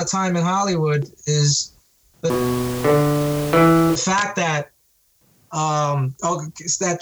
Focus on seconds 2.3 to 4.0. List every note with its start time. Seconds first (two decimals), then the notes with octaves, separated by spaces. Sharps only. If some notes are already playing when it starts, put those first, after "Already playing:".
Already playing: B2
2.84 D3
3.53 E3